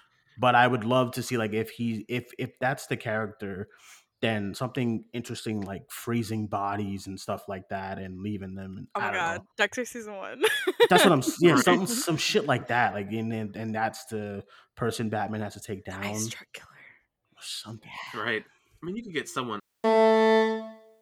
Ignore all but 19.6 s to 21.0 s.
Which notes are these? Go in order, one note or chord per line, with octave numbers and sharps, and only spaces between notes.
A3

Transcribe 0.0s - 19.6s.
But I would love to see like if he if if that's the character, then something interesting like freezing bodies and stuff like that and leaving them. And, Oh I my don't god, know. Dexter season one. That's what I'm. Yeah, some some shit like that. Like and and, and that's the person Batman has to take down. Ice truck killer. or something. Right. I mean, you could get someone.